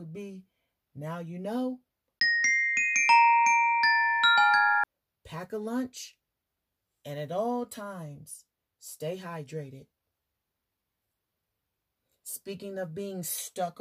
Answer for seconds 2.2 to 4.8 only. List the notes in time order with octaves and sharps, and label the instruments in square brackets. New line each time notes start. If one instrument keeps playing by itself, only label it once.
[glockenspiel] A#6
C7
D#7
D7
A#5
D7
A6
F6
G#5
G#6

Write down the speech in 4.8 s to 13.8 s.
pack a lunch, and at all times, stay hydrated. Speaking of being stuck